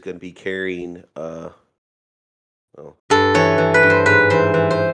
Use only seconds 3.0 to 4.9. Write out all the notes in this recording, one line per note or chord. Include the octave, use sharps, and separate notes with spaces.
G2 A4
E3 C#5
E3
B4
G2
C5
G#2 B4
E3 C5
E3
C5